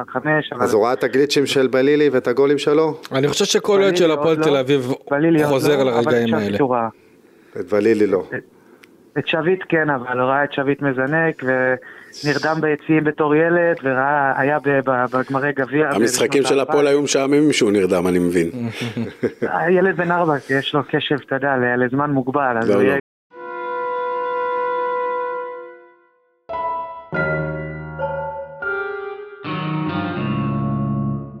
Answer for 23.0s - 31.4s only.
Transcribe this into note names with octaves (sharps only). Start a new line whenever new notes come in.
F4 B4
E5 B5
D#2 F4 F#4 D#5 F6 B6
C5 C#5 A5
G4 G#4 F6
D3 D#3 F#3
G2 F3
C#2 A2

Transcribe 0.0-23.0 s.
חמש, אז הוא ראה את הגליצ'ים של בלילי ואת הגולים שלו? אני חושב שכל אוהד של הפועל לא, תל אביב בלילי עוד חוזר לא, לרגעים האלה. את בלילי לא. את שביט כן, אבל הוא ראה את שביט מזנק, ונרדם ביציעים בתור ילד, וראה, היה בגמרי גביע. המשחקים של. הפועל היו משעממים שהוא נרדם, אני מבין. הילד בן ארבע, יש לו קשב, אתה יודע, לזמן מוגבל, אז לא, הוא לא, יהיה